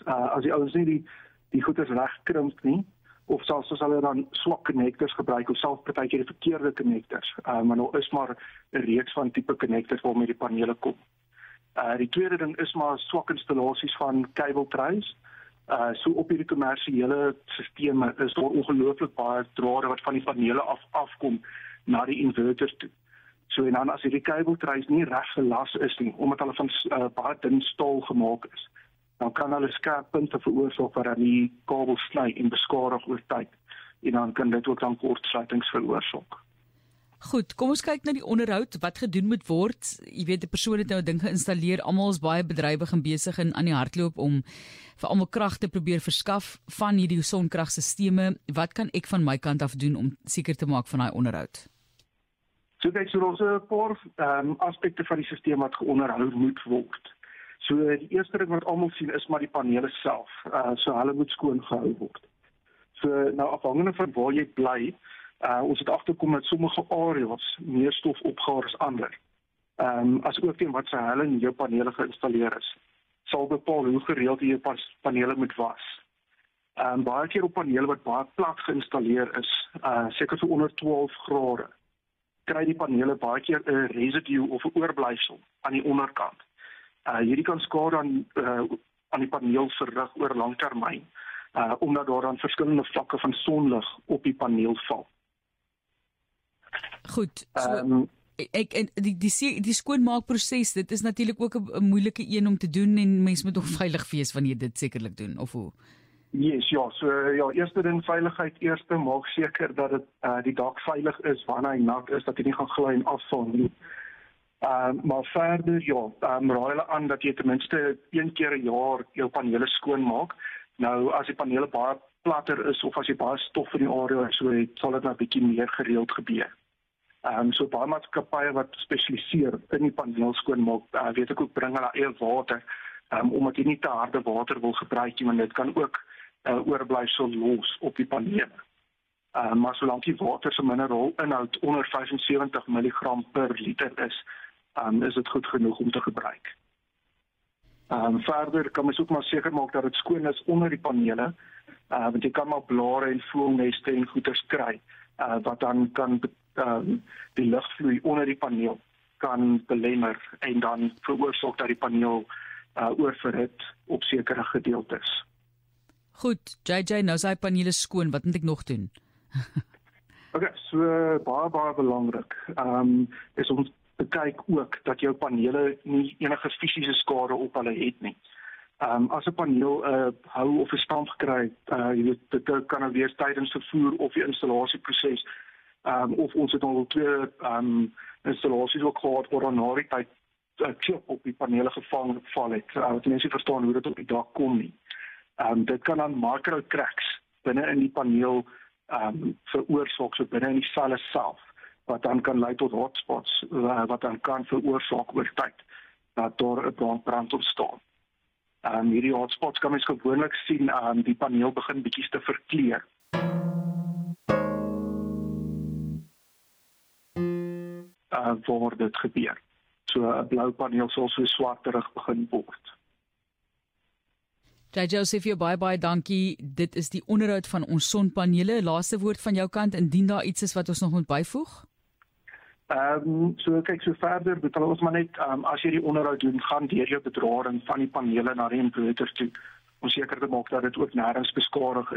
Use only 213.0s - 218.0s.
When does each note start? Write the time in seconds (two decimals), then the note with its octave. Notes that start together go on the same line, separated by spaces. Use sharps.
213.13 E3 F3 C#5 D5 B5
214.29 D#2 D#3 G#3 C5 C#5
217.16 F3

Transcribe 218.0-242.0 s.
uh, waar dit gebeur. So 'n blou paneel sal so swarterig begin word. Jy Joseph, jy baie baie dankie. Dit is die onderhoud van ons sonpanele. Laaste woord van jou kant indien daar iets is wat ons nog moet byvoeg. Ehm um, so kyk so verder, dit ons maar net ehm um, as jy die onderhoud doen, gaan deur jou bedraring van die panele na die inverter toe om seker te maak dat dit ook nêrens beskadig